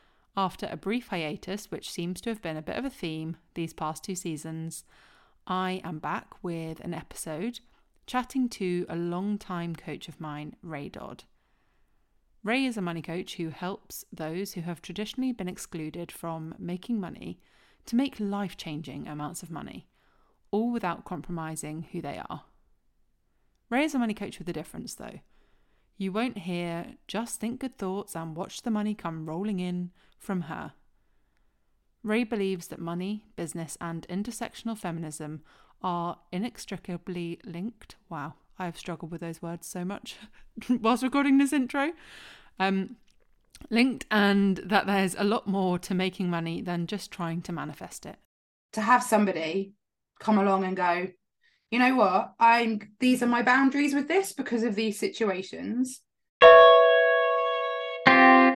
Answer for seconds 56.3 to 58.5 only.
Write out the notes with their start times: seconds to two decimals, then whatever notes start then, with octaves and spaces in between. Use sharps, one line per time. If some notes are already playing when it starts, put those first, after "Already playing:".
56.42 B4 C#5 E5
58.07 C4 F4 G4